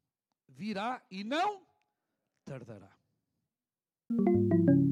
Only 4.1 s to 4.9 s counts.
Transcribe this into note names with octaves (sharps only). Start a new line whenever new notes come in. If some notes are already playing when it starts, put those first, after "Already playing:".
Already playing: A#3
G3
F4
G#2
F3 E4
C#3 C#4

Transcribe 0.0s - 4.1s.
virá e não tardará.